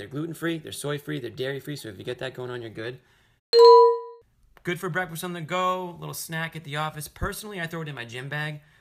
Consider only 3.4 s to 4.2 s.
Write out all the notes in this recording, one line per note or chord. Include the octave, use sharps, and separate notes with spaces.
A#4
B5
A#4